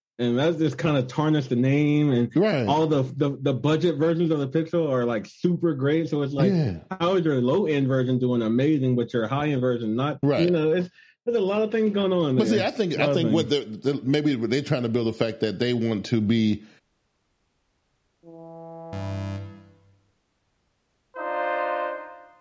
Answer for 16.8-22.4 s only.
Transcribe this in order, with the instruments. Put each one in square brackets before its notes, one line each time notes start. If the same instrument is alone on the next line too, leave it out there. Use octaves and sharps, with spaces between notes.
[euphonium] E3
[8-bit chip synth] G2
[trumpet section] D4 D#4 F4 C5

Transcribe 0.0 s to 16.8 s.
and that's just kind of tarnished the name and Right. all the, the the budget versions of the Pixel are like super great. So it's like, yeah. how is your low end version doing amazing, but your high end version not? Right. You know, it's there's a lot of things going on. But see. I think I think what the, the maybe they're trying to build the fact that they want to be